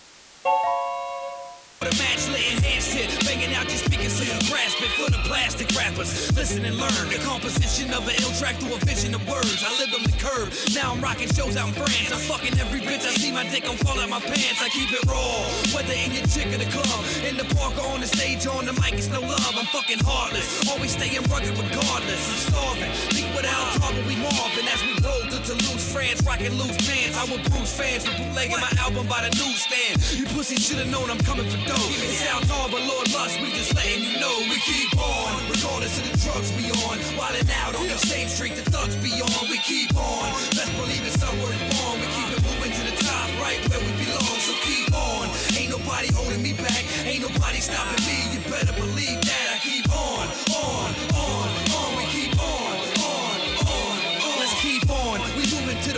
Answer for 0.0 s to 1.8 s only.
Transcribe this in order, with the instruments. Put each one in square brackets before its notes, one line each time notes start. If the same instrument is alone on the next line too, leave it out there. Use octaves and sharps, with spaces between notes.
[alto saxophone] C#5 [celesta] F#5 A5
[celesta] F5 B5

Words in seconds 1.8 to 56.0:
the match lit. Enhanced it, banging out your speakers so you grasp it. For the plastic rappers, listen and learn the composition of an ill track through a vision of words. I lived on the curb, now I'm rocking shows out in France. I'm fucking every bitch I see my dick gon' fall out my pants. I keep it raw, whether in your chick or the club, in the park or on the stage on the mic. It's no love. I'm fucking heartless, always staying rugged regardless. I'm starving, think without trouble we mobbing as we roll through Toulouse, France, rocking loose pants. I will bruise fans for bootlegging my album by the newsstand. You pussies should've known I'm coming for dough. It sounds hard, but Lord Lhus, we just letting you know we keep on, regardless of the drugs we on. Wildin' out on the same street the thugs be on. We keep on, best believe it's somewhere born. We keep it moving to the top, right where we belong. So keep on, ain't nobody holding me back, ain't nobody stopping me. You better believe that I keep on, on. To